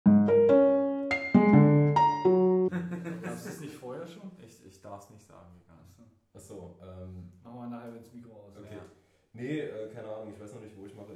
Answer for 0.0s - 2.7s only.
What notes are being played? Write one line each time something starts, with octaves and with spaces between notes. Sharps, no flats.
G#2
A#4
C#4
C7
G#3
D3
A#5
F#3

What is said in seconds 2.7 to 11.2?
Hast du es nicht vorher schon? Ich, ich darf es nicht sagen, egal. Achso. Ähm, Machen wir nachher das Mikro aus. Okay. Ja. nee, äh, keine Ahnung, ich weiß noch nicht, wo ich mache.